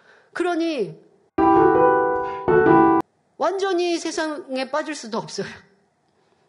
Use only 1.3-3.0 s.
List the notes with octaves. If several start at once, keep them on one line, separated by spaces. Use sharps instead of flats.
E4 G4
F#4 A4
G4 B4
F#4 A4
E4 G4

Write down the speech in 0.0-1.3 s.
그러니